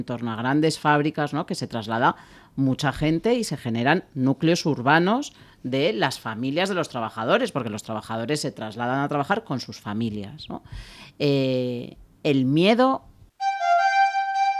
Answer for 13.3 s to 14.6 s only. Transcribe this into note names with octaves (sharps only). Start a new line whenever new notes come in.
G5
F5
G5
G5